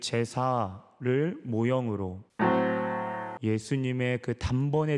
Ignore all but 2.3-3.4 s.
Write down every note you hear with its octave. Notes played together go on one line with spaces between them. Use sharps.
A2 F#3 C4